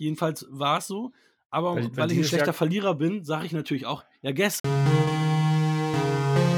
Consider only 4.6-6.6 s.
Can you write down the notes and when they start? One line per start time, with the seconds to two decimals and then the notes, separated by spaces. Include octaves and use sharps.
4.64 C#3
4.86 D#3
5.07 D#3
5.94 C#3
6.36 F3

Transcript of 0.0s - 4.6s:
Jedenfalls war es so. Aber weil, weil ich ein schlechter Jahr Verlierer bin, sage ich natürlich auch, ja, guess,